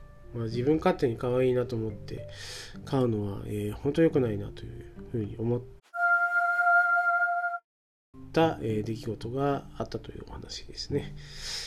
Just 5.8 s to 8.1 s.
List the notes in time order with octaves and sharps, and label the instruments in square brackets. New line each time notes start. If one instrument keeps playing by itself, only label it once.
[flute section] F5 F6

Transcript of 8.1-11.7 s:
た、えー、出来事があったというお話ですね。